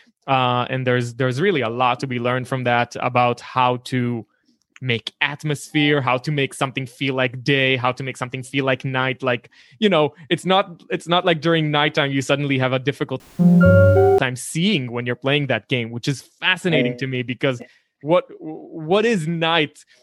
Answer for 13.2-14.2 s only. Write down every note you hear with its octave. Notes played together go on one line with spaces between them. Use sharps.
F3 G3
G2 C#5 F6
G4 F#5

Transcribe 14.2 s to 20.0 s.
time seeing when you're playing that game which is fascinating to me because what what is night